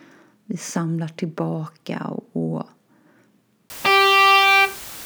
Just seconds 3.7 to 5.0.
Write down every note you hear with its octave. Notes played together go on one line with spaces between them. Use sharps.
G4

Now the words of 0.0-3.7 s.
vi samlar tillbaka och, och